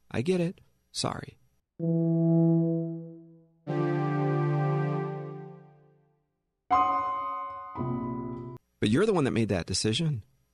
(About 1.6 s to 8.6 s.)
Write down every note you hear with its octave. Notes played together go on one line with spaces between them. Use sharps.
E3
D3 F3 G4
C#5 F#5 C6 D#6
A#1 C3 B5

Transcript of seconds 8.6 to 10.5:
But you're the one that made that decision.